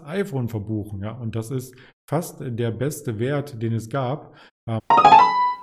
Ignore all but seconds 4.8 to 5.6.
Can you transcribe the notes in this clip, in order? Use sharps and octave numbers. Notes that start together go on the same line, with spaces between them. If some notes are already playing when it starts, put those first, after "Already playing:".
A#5
D#6
G#5
A5
B5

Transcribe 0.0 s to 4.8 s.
iPhone verbuchen. Ja, und das ist fast der beste Wert, den es gab. Äh,